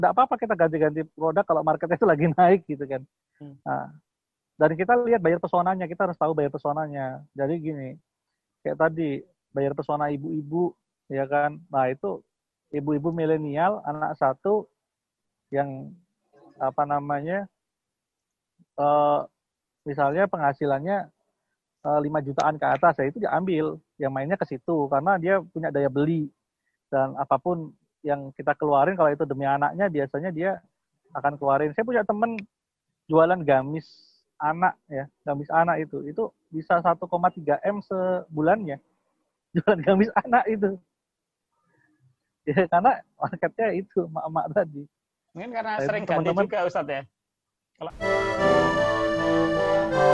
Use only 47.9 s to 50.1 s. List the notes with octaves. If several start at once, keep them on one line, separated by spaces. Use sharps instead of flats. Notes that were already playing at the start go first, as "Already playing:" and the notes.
A2 G3 E5
E2 C3 G3 D5
A2 A3
A2 E3 A3
A2 E3 G3
D3 G3 C5